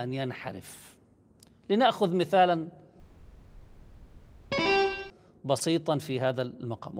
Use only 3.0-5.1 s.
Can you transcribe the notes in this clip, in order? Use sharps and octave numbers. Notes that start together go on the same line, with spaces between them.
C#5
E4
G4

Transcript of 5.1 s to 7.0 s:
بسيطا في هذا المقام.